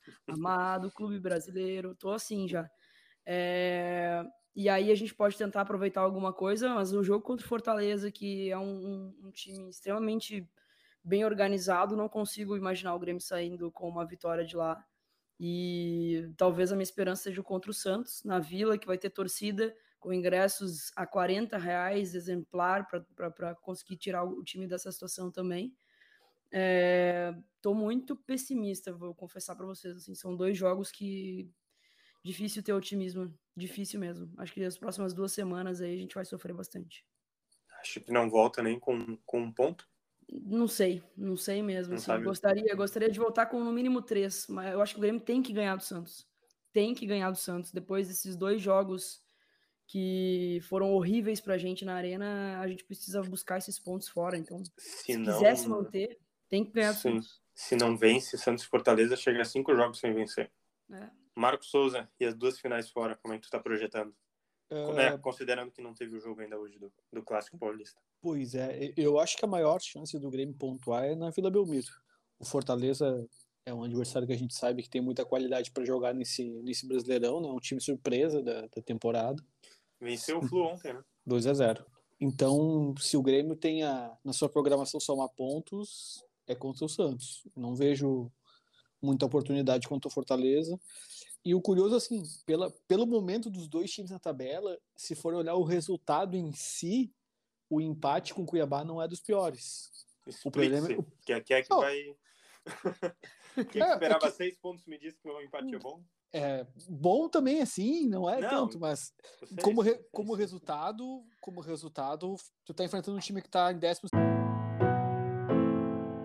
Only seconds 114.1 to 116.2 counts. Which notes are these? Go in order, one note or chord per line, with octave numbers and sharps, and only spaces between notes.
A2 E3 B3 E4
B2 F#3 B3 F#4
E3 A3 C4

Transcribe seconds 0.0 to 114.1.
amado clube brasileiro. Tô assim já. É... E aí a gente pode tentar aproveitar alguma coisa, mas o jogo contra o Fortaleza, que é um, um, um time extremamente bem organizado, não consigo imaginar o Grêmio saindo com uma vitória de lá. E talvez a minha esperança seja contra o Santos, na Vila, que vai ter torcida com ingressos a 40 reais exemplar para conseguir tirar o time dessa situação também. Estou é, muito pessimista, vou confessar para vocês. Assim, são dois jogos que difícil ter otimismo, difícil mesmo. Acho que as próximas duas semanas aí a gente vai sofrer bastante. Acho que não volta nem com, com um ponto. Não sei, não sei mesmo. Não assim, gostaria, gostaria de voltar com no mínimo três, mas eu acho que o Grêmio tem que ganhar do Santos. Tem que ganhar do Santos. Depois desses dois jogos que foram horríveis pra gente na arena, a gente precisa buscar esses pontos fora. Então, se, se não... quiser se manter, tem que ganhar do Sim. Santos. Se não vence, Santos e Fortaleza chega a cinco jogos sem vencer. É. Marcos Souza e as duas finais fora, como é que tu tá projetando? É... considerando que não teve o jogo ainda hoje do, do Clássico Paulista. Pois é, eu acho que a maior chance do Grêmio pontuar é na Vila Belmiro. O Fortaleza é um adversário que a gente sabe que tem muita qualidade para jogar nesse, nesse Brasileirão, né? um time surpresa da, da temporada. Venceu o Flu ontem, né? 2 a 0 Então, se o Grêmio tem a, na sua programação somar pontos, é contra o Santos. Não vejo muita oportunidade contra o Fortaleza. E o curioso, assim, pela, pelo momento dos dois times na tabela, se for olhar o resultado em si, o empate com o Cuiabá não é dos piores. o problema é... Que, é, que é que oh. vai... Quem é, esperava é que... seis pontos me disse que o empate é bom? É bom também assim, não é não, tanto, mas como, re, como resultado, como resultado, tu tá enfrentando um time que tá em décimo